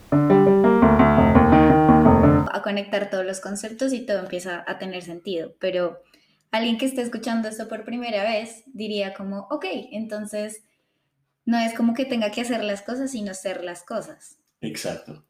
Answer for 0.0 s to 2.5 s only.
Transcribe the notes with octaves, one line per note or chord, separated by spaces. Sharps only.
D3
G3
G3
A#3
D2
D2
F1
D#2
D#3
D#3
D#2
F1
D3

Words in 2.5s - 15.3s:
a conectar todos los conceptos y todo empieza a tener sentido. Pero alguien que esté escuchando esto por primera vez diría como, ok, entonces no es como que tenga que hacer las cosas, sino ser las cosas. Exacto.